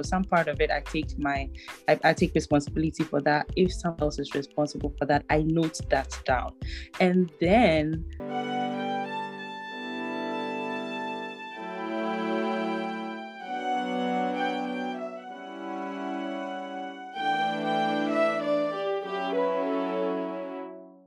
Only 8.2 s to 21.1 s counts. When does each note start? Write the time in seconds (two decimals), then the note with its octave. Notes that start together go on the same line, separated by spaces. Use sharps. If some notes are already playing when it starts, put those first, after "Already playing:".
Already playing: D3 G3 B3
8.30 F#5
8.76 G5
9.07 A5
9.38 A5
9.69 D3 G3 B3 E4
11.56 F#3 A3 E4 G5
13.43 F#3 B3 D4 F#5
14.36 G5
14.68 G5
14.99 E5
15.29 G3 C#4 E4 F#5
17.16 E3 A3 D4 G5
17.63 G5
18.10 E5
18.41 D5
18.73 G4
19.03 F#3 C#4 E4 G4
19.35 B4
19.65 A4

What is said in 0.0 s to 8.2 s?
some part of it i take my I, I, take responsibility for that. If someone else is responsible for that i note that down. And then